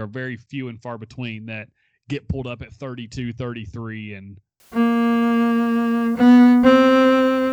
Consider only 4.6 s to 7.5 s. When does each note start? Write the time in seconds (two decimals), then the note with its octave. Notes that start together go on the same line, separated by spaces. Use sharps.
4.74 A#3
6.17 B3
6.63 C4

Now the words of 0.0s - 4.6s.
are very few and far between that get pulled up at 32, 33 and